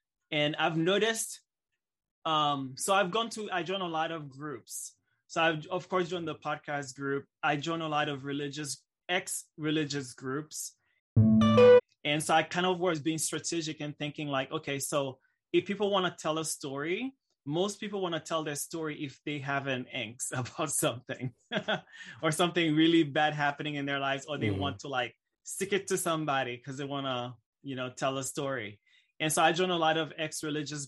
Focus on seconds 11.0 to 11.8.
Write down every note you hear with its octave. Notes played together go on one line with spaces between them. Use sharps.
A2
A2 D5
B4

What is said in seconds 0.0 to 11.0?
and I've noticed. Um, so I've gone to I join a lot of groups so I've of course joined the podcast group. I joined a lot of religious ex-religious groups.